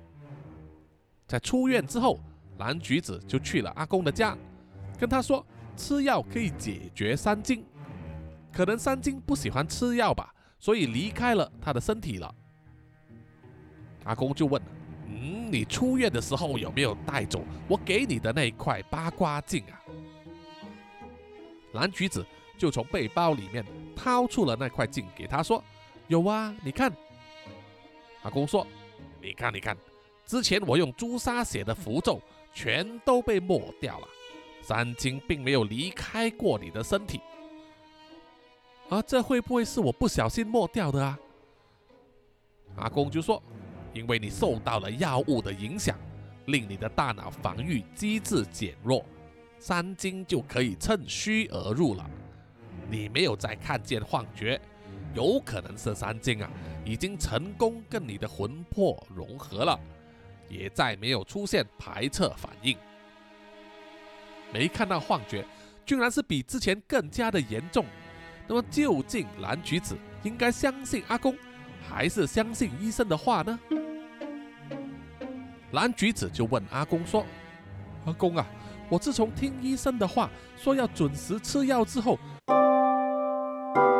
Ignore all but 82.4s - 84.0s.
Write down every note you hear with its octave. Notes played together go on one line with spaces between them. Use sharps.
C4 D5
B3 G4 B4 F5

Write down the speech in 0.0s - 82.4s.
在出院之后，蓝橘子就去了阿公的家，跟他说吃药可以解决三金，可能三金不喜欢吃药吧，所以离开了他的身体了。阿公就问。嗯，你出院的时候有没有带走我给你的那块八卦镜啊？蓝橘子就从背包里面掏出了那块镜，给他说：“有啊，你看。”阿公说：“你看，你看，之前我用朱砂写的符咒全都被抹掉了，三精并没有离开过你的身体。啊，这会不会是我不小心抹掉的啊？”阿公就说。因为你受到了药物的影响，令你的大脑防御机制减弱，三精就可以趁虚而入了。你没有再看见幻觉，有可能是三金啊，已经成功跟你的魂魄融合了，也再没有出现排斥反应。没看到幻觉，居然是比之前更加的严重。那么究竟蓝橘子应该相信阿公，还是相信医生的话呢？蓝橘子就问阿公说：“阿公啊，我自从听医生的话，说要准时吃药之后，